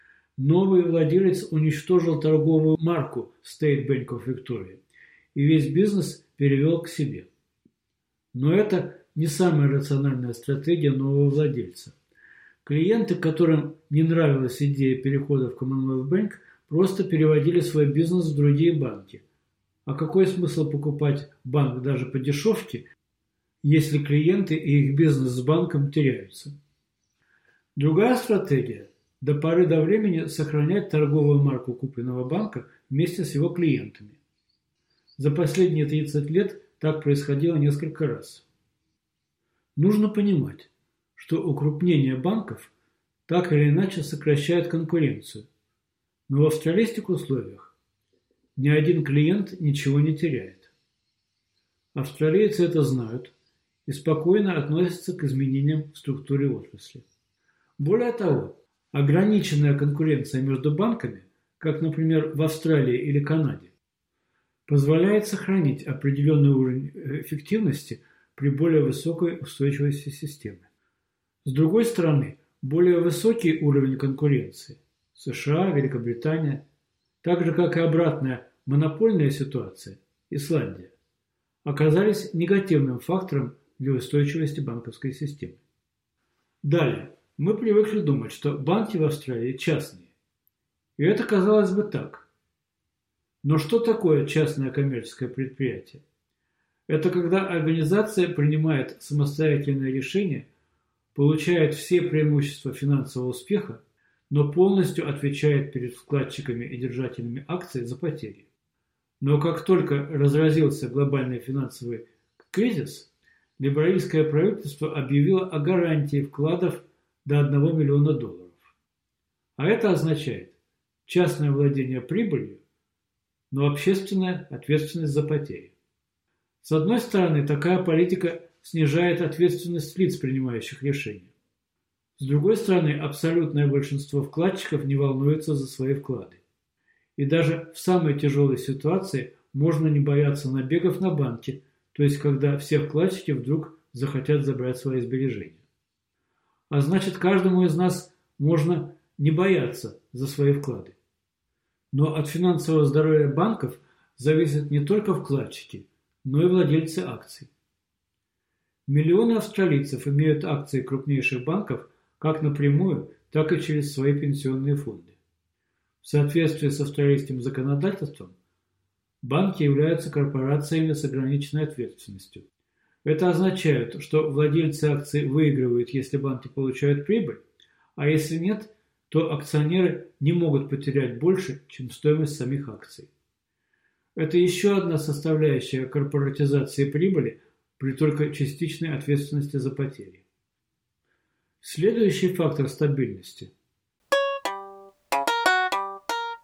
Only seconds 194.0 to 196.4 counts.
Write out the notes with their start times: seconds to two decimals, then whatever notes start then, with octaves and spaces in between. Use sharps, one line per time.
194.12 C#5
194.45 G3
195.12 C#3
195.27 A#4
195.46 F#4
195.72 G3
196.09 A#4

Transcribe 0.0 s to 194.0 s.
Новый владелец уничтожил торговую марку State Bank of Victoria и весь бизнес перевел к себе. Но это не самая рациональная стратегия нового владельца. Клиенты, которым не нравилась идея перехода в Commonwealth Bank, просто переводили свой бизнес в другие банки. А какой смысл покупать банк даже по дешевке, если клиенты и их бизнес с банком теряются? Другая стратегия до поры до времени сохранять торговую марку купленного банка вместе с его клиентами. За последние 30 лет так происходило несколько раз. Нужно понимать, что укрупнение банков так или иначе сокращает конкуренцию, но в австралийских условиях ни один клиент ничего не теряет. Австралийцы это знают и спокойно относятся к изменениям в структуре отрасли. Более того, Ограниченная конкуренция между банками, как, например, в Австралии или Канаде, позволяет сохранить определенный уровень эффективности при более высокой устойчивости системы. С другой стороны, более высокий уровень конкуренции США, Великобритания, так же как и обратная монопольная ситуация Исландия, оказались негативным фактором для устойчивости банковской системы. Далее. Мы привыкли думать, что банки в Австралии частные. И это казалось бы так. Но что такое частное коммерческое предприятие? Это когда организация принимает самостоятельное решение получает все преимущества финансового успеха, но полностью отвечает перед вкладчиками и держателями акций за потери. Но как только разразился глобальный финансовый кризис, либеральское правительство объявило о гарантии вкладов до 1 миллиона долларов. А это означает частное владение прибылью, но общественная ответственность за потери. С одной стороны, такая политика снижает ответственность лиц, принимающих решения. С другой стороны, абсолютное большинство вкладчиков не волнуется за свои вклады. И даже в самой тяжелой ситуации можно не бояться набегов на банки, то есть когда все вкладчики вдруг захотят забрать свои сбережения. А значит, каждому из нас можно не бояться за свои вклады. Но от финансового здоровья банков зависят не только вкладчики, но и владельцы акций. Миллионы австралийцев имеют акции крупнейших банков как напрямую, так и через свои пенсионные фонды. В соответствии с австралийским законодательством, банки являются корпорациями с ограниченной ответственностью. Это означает, что владельцы акций выигрывают, если банки получают прибыль, а если нет, то акционеры не могут потерять больше, чем стоимость самих акций. Это еще одна составляющая корпоратизации прибыли при только частичной ответственности за потери. Следующий фактор стабильности–